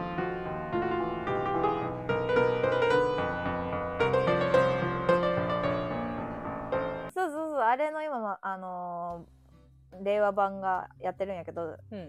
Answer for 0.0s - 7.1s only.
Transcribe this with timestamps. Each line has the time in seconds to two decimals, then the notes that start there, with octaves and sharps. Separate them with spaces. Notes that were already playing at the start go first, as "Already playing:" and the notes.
Already playing: D#2 F3 F4
0.18 F3 F#4
0.45 D#2
0.72 A2 F4
0.82 F#4
0.91 F4
1.00 E3
1.27 B1 G4
1.46 G4
1.54 E3
1.63 G#4
1.82 B1
2.09 B1 A#4
2.29 B4
2.36 B2 A#4
2.63 B1 C5
2.72 B4
2.82 A#4
2.90 D3 B4
3.18 F2
3.45 F2
3.72 F2
3.99 C2 A#4
4.13 C5
4.27 F3 D5
4.41 C#5
4.54 C2 C5
4.82 F3
5.09 F3 C5
5.23 D5
5.37 A#1
5.50 D5
5.63 A#1 C#5
5.91 A#2
6.18 A1
6.45 A1
6.72 A1 C5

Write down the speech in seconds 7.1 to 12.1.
そうそうそう、あれの今も、あのー令和版がやってるんやけど、うん。